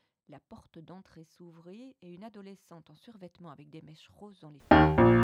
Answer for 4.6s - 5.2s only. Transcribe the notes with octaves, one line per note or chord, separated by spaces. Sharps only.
D#2 D#3
A#1 A#2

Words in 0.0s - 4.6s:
La porte d'entrée s'ouvrit et une adolescente en survêtement avec des mèches roses dans les